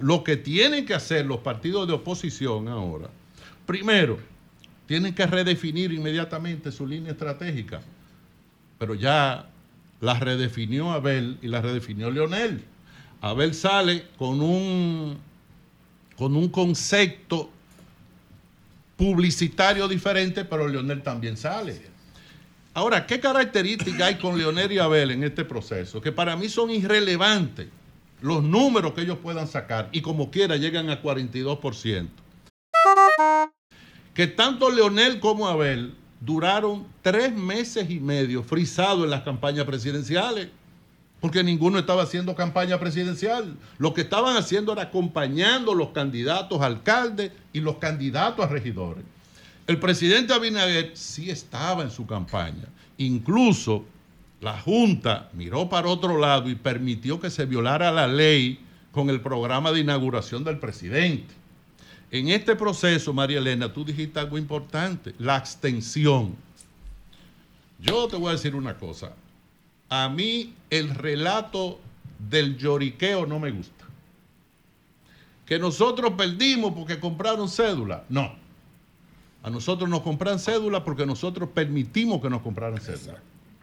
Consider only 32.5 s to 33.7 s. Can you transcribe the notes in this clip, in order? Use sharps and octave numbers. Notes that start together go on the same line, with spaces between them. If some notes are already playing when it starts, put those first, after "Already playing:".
E5
G4
G4
D#5
D#4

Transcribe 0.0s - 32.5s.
Lo que tienen que hacer los partidos de oposición ahora, primero, tienen que redefinir inmediatamente su línea estratégica. Pero ya la redefinió Abel y la redefinió Leonel. Abel sale con un, con un concepto publicitario diferente, pero Leonel también sale. Ahora, ¿qué características hay con Leonel y Abel en este proceso? Que para mí son irrelevantes. los números que ellos puedan sacar y como quiera llegan a 42%.